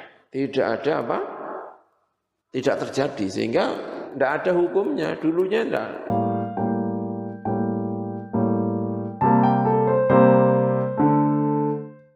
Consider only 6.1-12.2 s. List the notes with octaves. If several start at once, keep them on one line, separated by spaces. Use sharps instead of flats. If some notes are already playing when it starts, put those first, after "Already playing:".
Already playing: A2 G3 A#3 F5
A2 G3 A#3 G5
A2 G3 A#3 G5
A2 G3 A#3
C3 G3 A#3 A5
G5
A4
C5
C3 G3 A#3 C5
D3 A3